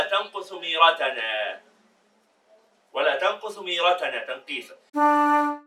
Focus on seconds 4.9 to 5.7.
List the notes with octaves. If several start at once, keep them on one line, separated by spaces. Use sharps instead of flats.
D4